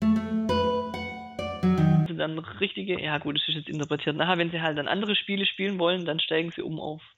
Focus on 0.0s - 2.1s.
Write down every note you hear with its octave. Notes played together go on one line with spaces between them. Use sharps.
A3
A3
B4
F#5
D5
F#3
D#3